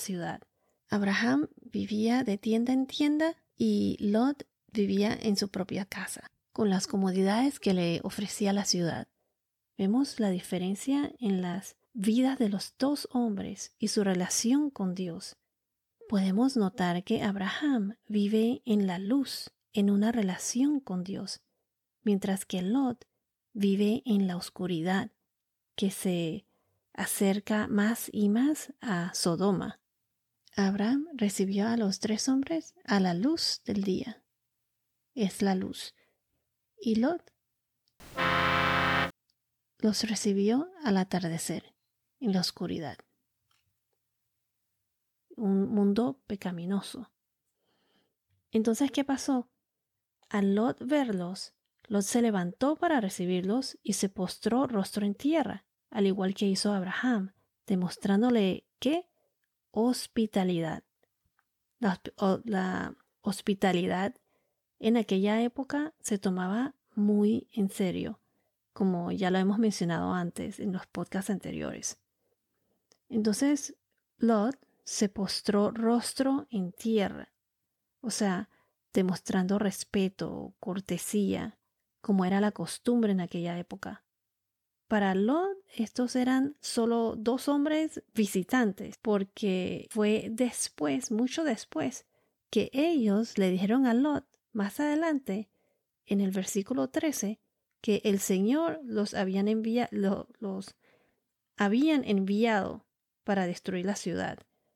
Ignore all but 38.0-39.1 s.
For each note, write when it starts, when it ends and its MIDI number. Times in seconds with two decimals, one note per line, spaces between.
38.17 39.03 41
38.17 39.03 49
38.17 39.03 60
38.17 39.03 64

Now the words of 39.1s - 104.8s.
los recibió al atardecer, en la oscuridad. Un mundo pecaminoso. Entonces, ¿qué pasó? Al Lot verlos, Lot se levantó para recibirlos y se postró rostro en tierra, al igual que hizo Abraham, demostrándole que hospitalidad. La, hospitalidad en aquella época se tomaba muy en serio, como ya lo hemos mencionado antes en los podcasts anteriores. Entonces Lot se postró rostro en tierra, o sea, demostrando respeto, cortesía, como era la costumbre en aquella época. Para Lot, estos eran solo dos hombres visitantes, porque fue después, mucho después, que ellos le dijeron a Lot, más adelante, en el versículo 13, que el Señor los habían, enviado, los habían enviado para destruir la ciudad.